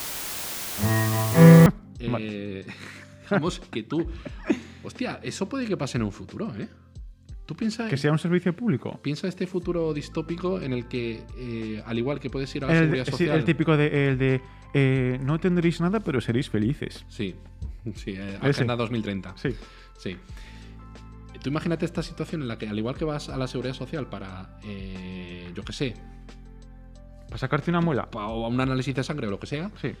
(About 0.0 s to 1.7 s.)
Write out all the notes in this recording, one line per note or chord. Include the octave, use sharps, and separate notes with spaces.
A2
C3 E3